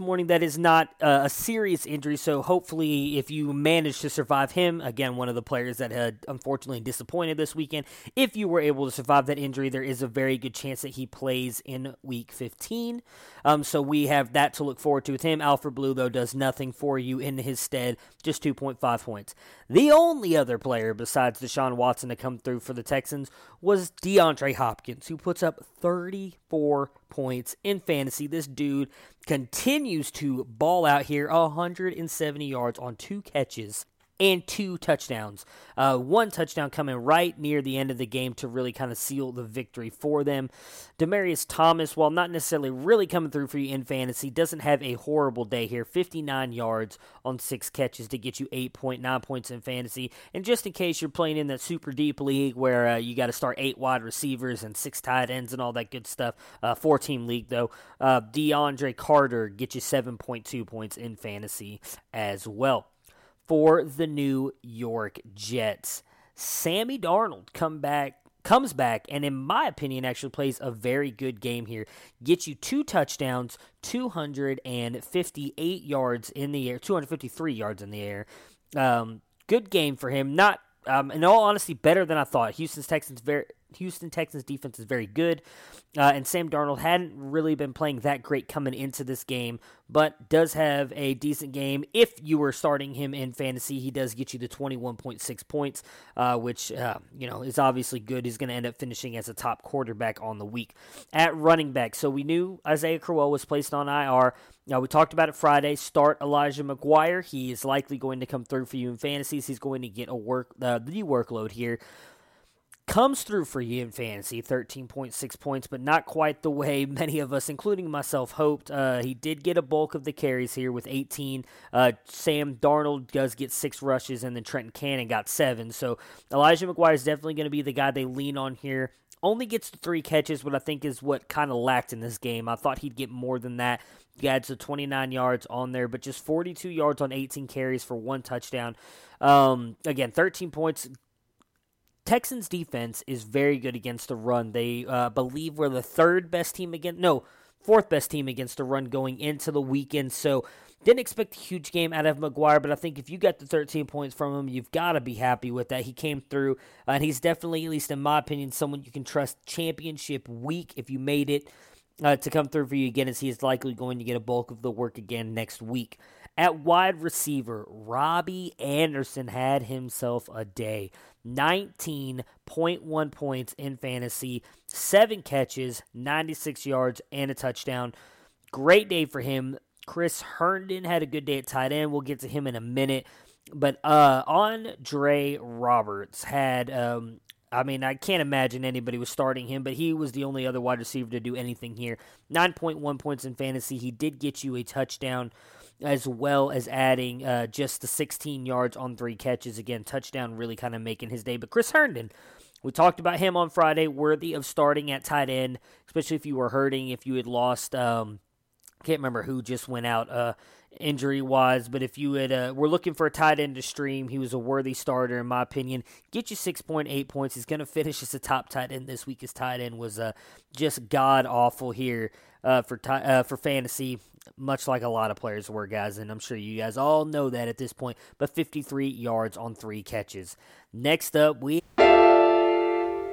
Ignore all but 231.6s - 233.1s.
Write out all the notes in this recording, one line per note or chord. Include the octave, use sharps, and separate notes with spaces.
F4 G4 A4 D5 E5 F5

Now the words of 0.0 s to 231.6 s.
morning that is not uh, a serious injury. So hopefully, if you manage to survive him, again, one of the players that had unfortunately disappointed this weekend, if you were able to survive that injury, there is a very good chance that he plays in Week 15. Um, so we have that to look forward to with him. Alfred Blue though does nothing for you in his stead, just 2.5 points. The only other player besides Deshaun Watson to come through for the Texans was DeAndre Hopkins, who puts up 34 points in fantasy. This dude continues to ball out here 170 yards on two catches and two touchdowns. Uh, one touchdown coming right near the end of the game to really kind of seal the victory for them. Demaryius Thomas, while not necessarily really coming through for you in fantasy, doesn't have a horrible day here. 59 yards on six catches to get you 8.9 points in fantasy. And just in case you're playing in that super deep league where uh, you got to start eight wide receivers and six tight ends and all that good stuff, uh, four team league though, uh, DeAndre Carter gets you 7.2 points in fantasy as well for the New York Jets. Sammy Darnold come back comes back and in my opinion actually plays a very good game here. Gets you two touchdowns, 258 yards in the air, 253 yards in the air. Um, good game for him. Not um, in all honesty, better than I thought. Houston's Texans very Houston Texans defense is very good, uh, and Sam Darnold hadn't really been playing that great coming into this game, but does have a decent game. If you were starting him in fantasy, he does get you the 21.6 points, uh, which uh, you know is obviously good. He's going to end up finishing as a top quarterback on the week at running back. So we knew Isaiah Crowell was placed on IR. Now we talked about it Friday. Start Elijah McGuire. He is likely going to come through for you in fantasies. He's going to get a work uh, the workload here comes through for you in fantasy 13.6 points, but not quite the way many of us, including myself, hoped. Uh, he did get a bulk of the carries here with 18. Uh, Sam Darnold does get six rushes, and then Trenton Cannon got seven. So Elijah McGuire is definitely going to be the guy they lean on here. Only gets the three catches, what I think is what kind of lacked in this game. I thought he'd get more than that. He adds the 29 yards on there, but just 42 yards on 18 carries for one touchdown. Um, again, 13 points Texans defense is very good against the run. They uh, believe we're the third best team against no fourth best team against the run going into the weekend. So didn't expect a huge game out of McGuire, but I think if you got the 13 points from him, you've got to be happy with that. He came through, uh, and he's definitely, at least in my opinion, someone you can trust championship week if you made it uh, to come through for you again, as he is likely going to get a bulk of the work again next week. At wide receiver, Robbie Anderson had himself a day. 19.1 points in fantasy, 7 catches, 96 yards, and a touchdown. Great day for him. Chris Herndon had a good day at tight end. We'll get to him in a minute. But uh, Andre Roberts had um, I mean, I can't imagine anybody was starting him, but he was the only other wide receiver to do anything here. 9.1 points in fantasy. He did get you a touchdown as well as adding uh, just the 16 yards on three catches. Again, touchdown really kind of making his day. But Chris Herndon, we talked about him on Friday, worthy of starting at tight end, especially if you were hurting, if you had lost. Um, can't remember who just went out uh, injury wise, but if you had uh, were looking for a tight end to stream, he was a worthy starter in my opinion. Get you six point eight points. He's going to finish as a top tight end this week. His tight end was uh, just god awful here uh, for uh, for fantasy, much like a lot of players were, guys, and I'm sure you guys all know that at this point. But 53 yards on three catches. Next up, we